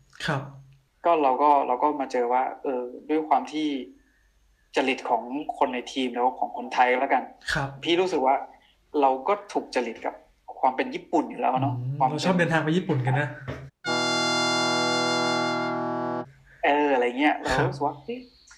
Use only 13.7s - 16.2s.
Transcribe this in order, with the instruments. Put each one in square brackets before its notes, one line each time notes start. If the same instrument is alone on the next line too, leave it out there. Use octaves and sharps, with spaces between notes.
[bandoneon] B2 E3 [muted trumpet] F5